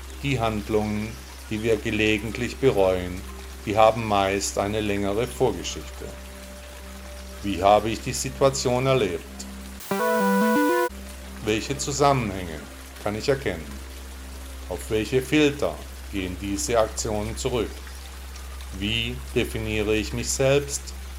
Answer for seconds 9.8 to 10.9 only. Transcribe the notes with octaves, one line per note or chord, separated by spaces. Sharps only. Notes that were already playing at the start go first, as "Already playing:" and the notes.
G3
A3 B4
G3
A3
D4
F4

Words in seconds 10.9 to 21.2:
Welche Zusammenhänge kann ich erkennen? Auf welche Filter gehen diese Aktionen zurück? Wie definiere ich mich selbst?